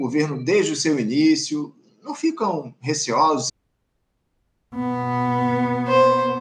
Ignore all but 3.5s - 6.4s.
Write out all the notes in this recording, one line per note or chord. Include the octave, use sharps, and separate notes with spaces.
B2 B3
C5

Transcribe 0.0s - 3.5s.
governo desde o seu início, não ficam receosos,